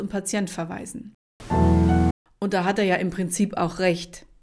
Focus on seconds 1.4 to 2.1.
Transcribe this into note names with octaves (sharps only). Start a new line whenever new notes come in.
E2 B2 F#3 A3 E4 A5
F#5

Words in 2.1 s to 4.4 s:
Und da hat er ja im Prinzip auch recht.